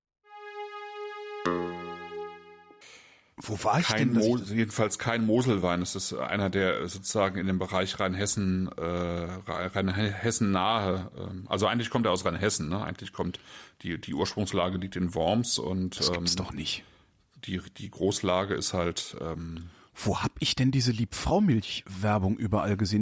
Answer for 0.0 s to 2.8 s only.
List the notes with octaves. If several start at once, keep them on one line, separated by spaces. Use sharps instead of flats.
G#4
F2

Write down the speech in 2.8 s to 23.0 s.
wo war ich kein denn? Mo jedenfalls kein Moselwein. Es ist einer, der sozusagen in dem Bereich Rheinhessen, äh, Rheinhessen nahe. Äh, also eigentlich kommt er aus Rheinhessen. Ne? Eigentlich kommt die die Ursprungslage liegt in Worms und das gibt's ähm, doch nicht. Die die Großlage ist halt. Ähm, wo hab ich denn diese Liebfraumilch-Werbung überall gesehen?